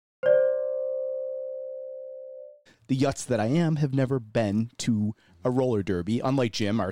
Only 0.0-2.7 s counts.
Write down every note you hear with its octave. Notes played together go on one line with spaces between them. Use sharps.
C5 D5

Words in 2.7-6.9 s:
the yuts that I am, have never been to a roller derby, unlike Jim, our